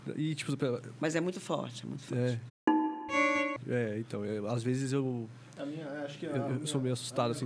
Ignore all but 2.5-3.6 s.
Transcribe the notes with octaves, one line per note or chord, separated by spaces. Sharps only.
D#4
D4 C#5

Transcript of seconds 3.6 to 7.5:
é, é então, é, às vezes eu. A minha, é, acho que a Eu- eu minha- sou meio assustado, a minha assim,